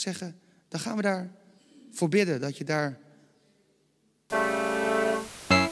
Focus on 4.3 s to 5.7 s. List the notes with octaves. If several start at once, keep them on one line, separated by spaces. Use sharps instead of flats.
C#3 G3 A3
F#2 C#4 E4 E6 C7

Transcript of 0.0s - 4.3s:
zeggen, dan gaan we daar voor bidden dat je daar